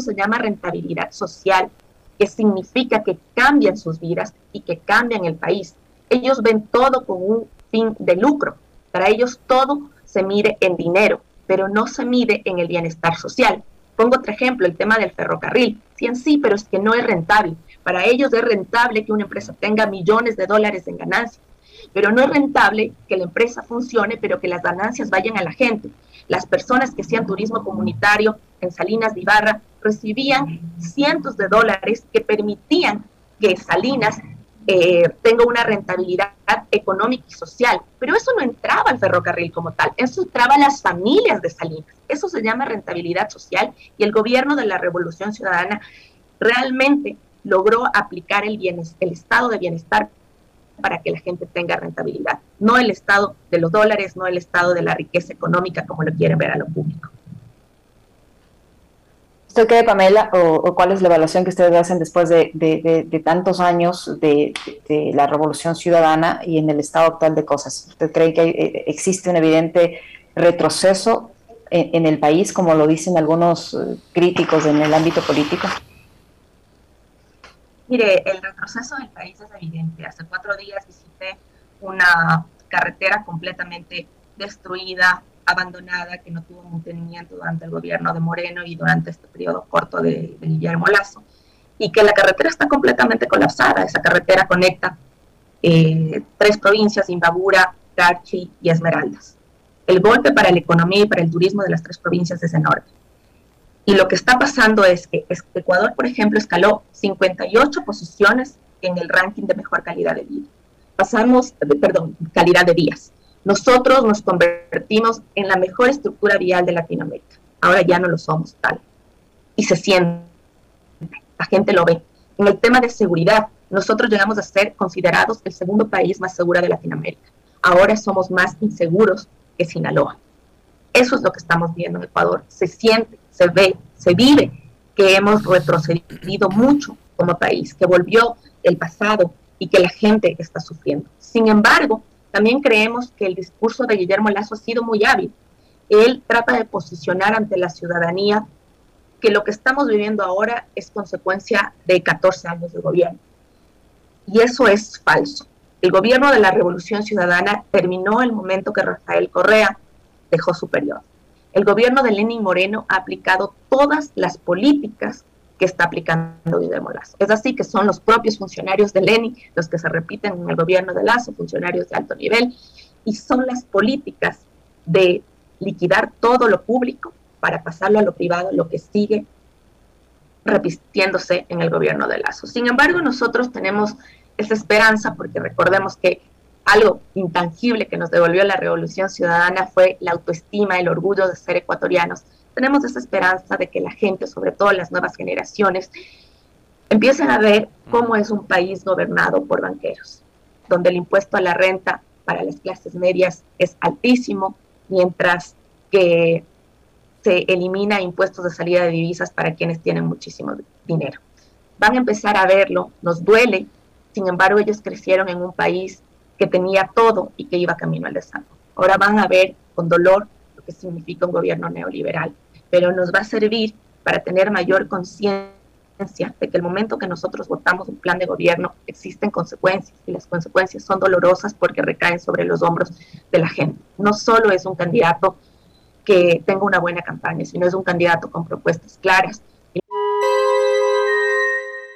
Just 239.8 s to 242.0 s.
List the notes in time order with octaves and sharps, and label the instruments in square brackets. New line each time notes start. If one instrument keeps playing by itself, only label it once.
[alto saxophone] G#4 [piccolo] B5
[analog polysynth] C5 B6
[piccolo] B5
A#6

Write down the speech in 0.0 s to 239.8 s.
se llama rentabilidad social, que significa que cambian sus vidas y que cambian el país. Ellos ven todo con un fin de lucro. Para ellos todo se mide en dinero, pero no se mide en el bienestar social. Pongo otro ejemplo, el tema del ferrocarril. Sí, en sí, pero es que no es rentable. Para ellos es rentable que una empresa tenga millones de dólares en ganancias, pero no es rentable que la empresa funcione, pero que las ganancias vayan a la gente. Las personas que hacían turismo comunitario en Salinas de Ibarra recibían cientos de dólares que permitían que Salinas eh, tenga una rentabilidad económica y social. Pero eso no entraba al ferrocarril como tal, eso entraba a las familias de Salinas. Eso se llama rentabilidad social y el gobierno de la Revolución Ciudadana realmente logró aplicar el, el estado de bienestar para que la gente tenga rentabilidad, no el estado de los dólares, no el estado de la riqueza económica como lo quieren ver a lo público. ¿Usted cree, Pamela, o, cuál es la evaluación que ustedes hacen después de, tantos años de, la revolución ciudadana y en el estado actual de cosas? ¿Usted cree que eh, existe un evidente retroceso en, el país, como lo dicen algunos eh, críticos en el ámbito político? Mire, el retroceso del país es evidente. Hace cuatro días visité una carretera completamente destruida, abandonada, que no tuvo mantenimiento durante el gobierno de Moreno y durante este periodo corto de, Guillermo Lazo, y que la carretera está completamente colapsada. Esa carretera conecta eh, tres provincias, Imbabura, Carchi y Esmeraldas. El golpe para la economía y para el turismo de las tres provincias es enorme. Y lo que está pasando es que Ecuador, por ejemplo, escaló 58 posiciones en el ranking de mejor calidad de vida. Pasamos, perdón, calidad de días. Nosotros nos convertimos en la mejor estructura vial de Latinoamérica. Ahora ya no lo somos tal. Y se siente, la gente lo ve. En el tema de seguridad, nosotros llegamos a ser considerados el segundo país más seguro de Latinoamérica. Ahora somos más inseguros que Sinaloa. Eso es lo que estamos viendo en Ecuador. Se siente, se ve, se vive que hemos retrocedido mucho como país, que volvió el pasado y que la gente está sufriendo. Sin embargo, también creemos que el discurso de Guillermo Lazo ha sido muy hábil. Él trata de posicionar ante la ciudadanía que lo que estamos viviendo ahora es consecuencia de 14 años de gobierno. Y eso es falso. El gobierno de la Revolución Ciudadana terminó el momento que Rafael Correa dejó su periodo. El gobierno de Lenin Moreno ha aplicado todas las políticas que está aplicando Guillermo Lazo. Es así que son los propios funcionarios de Lenin los que se repiten en el gobierno de Lazo, funcionarios de alto nivel, y son las políticas de liquidar todo lo público para pasarlo a lo privado, lo que sigue repitiéndose en el gobierno de Lazo. Sin embargo, nosotros tenemos esa esperanza porque recordemos que algo intangible que nos devolvió la revolución ciudadana fue la autoestima, el orgullo de ser ecuatorianos tenemos esa esperanza de que la gente, sobre todo las nuevas generaciones, empiecen a ver cómo es un país gobernado por banqueros, donde el impuesto a la renta para las clases medias es altísimo, mientras que se elimina impuestos de salida de divisas para quienes tienen muchísimo dinero. Van a empezar a verlo, nos duele, sin embargo ellos crecieron en un país que tenía todo y que iba camino al desarrollo. Ahora van a ver con dolor lo que significa un gobierno neoliberal pero nos va a servir para tener mayor conciencia de que el momento que nosotros votamos un plan de gobierno existen consecuencias y las consecuencias son dolorosas porque recaen sobre los hombros de la gente. No solo es un candidato que tenga una buena campaña, sino es un candidato con propuestas claras y